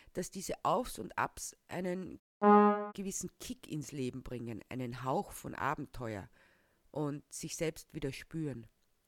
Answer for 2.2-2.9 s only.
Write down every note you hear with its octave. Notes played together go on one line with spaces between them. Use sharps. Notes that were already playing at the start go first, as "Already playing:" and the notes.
G#3